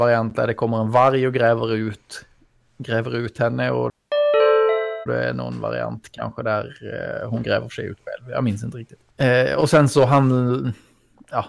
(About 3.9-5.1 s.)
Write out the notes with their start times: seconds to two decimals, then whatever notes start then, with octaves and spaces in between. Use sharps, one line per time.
4.12 D5
4.34 A4
4.40 C5
4.69 E5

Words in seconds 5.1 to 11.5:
det är någon variant kanske där eh, hon gräver sig ut själv. Jag minns inte riktigt. Eh, och sen så han, ja,